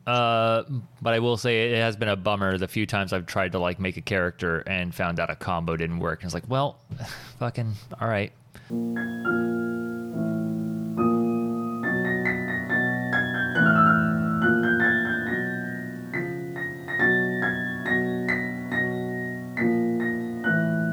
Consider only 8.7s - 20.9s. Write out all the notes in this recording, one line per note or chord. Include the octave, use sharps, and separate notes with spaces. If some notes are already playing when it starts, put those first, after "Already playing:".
Already playing: A#2 F3
G#6
A#2 F3 F6
A2 E3
A#2 F3 D#6
B2 F#3 A6
A#6
B6
A#6
B2 F#3 A6
G#6
G6
A2 E3 F#6
F6
E6
F6
A#2 F3 F#6
G6
A6
G#6
G6
B2 F#3 A#6
C#3 F3 B6
A#6
A#6
B2 F#3 A6
G#6
B2 F#3 A#6
B6
B2 F#3 A#6
A#2 F3 B6
A#6
A2 E3 F#6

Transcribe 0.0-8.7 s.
Uh, but I will say it has been a bummer the few times I've tried to like make a character and found out a combo didn't work. And it's like, well, fucking all right.